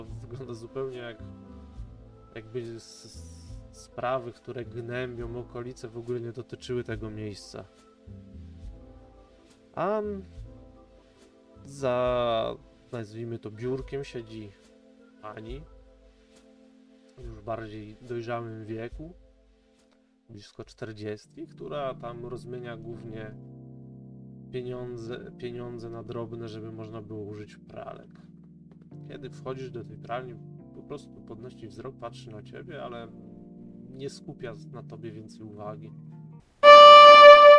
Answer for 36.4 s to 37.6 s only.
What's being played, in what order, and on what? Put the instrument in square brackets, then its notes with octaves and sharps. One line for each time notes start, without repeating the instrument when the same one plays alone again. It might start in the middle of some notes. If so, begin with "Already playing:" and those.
[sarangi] D5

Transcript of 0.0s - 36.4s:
Wygląda zupełnie jak jakby s- s- sprawy, które gnębią okolice w ogóle nie dotyczyły tego miejsca. A za nazwijmy to biurkiem siedzi pani już bardziej dojrzałym wieku, blisko 40, która tam rozmienia głównie pieniądze, pieniądze na drobne, żeby można było użyć pralek. Kiedy wchodzisz do tej pralni, po prostu podnosi wzrok, patrzy na ciebie, ale nie skupia na tobie więcej uwagi.